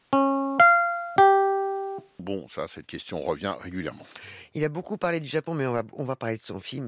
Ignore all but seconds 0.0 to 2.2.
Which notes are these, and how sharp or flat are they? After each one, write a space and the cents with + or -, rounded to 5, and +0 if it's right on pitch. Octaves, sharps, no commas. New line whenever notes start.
C#4 -25
F5 -20
G4 -5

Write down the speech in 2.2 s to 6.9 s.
Bon, ça, cette question revient régulièrement. Il a beaucoup parlé du Japon, mais on va on va parler de son film